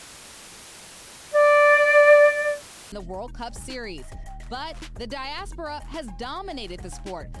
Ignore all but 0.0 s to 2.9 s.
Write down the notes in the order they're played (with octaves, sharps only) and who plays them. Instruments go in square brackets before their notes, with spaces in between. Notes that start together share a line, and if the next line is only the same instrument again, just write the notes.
[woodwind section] D5